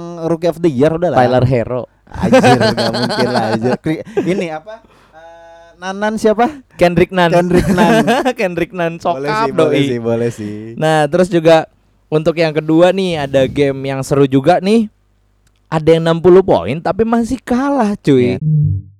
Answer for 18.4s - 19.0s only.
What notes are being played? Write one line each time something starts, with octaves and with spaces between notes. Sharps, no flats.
D#3
D3
G2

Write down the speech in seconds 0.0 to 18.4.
Rookie of the Year udah lah. Tyler Hero Anjir, nggak mungkin lah. Anjir. Ini apa? Eh, Nanan siapa? Kendrick Nunn Kendrick Nunn. Kendrick boleh sokap sih, boleh doi sih, boleh sih. Nah, terus juga untuk yang kedua nih ada game yang seru juga nih. Ada yang 60 poin tapi masih kalah, Ya, cuy.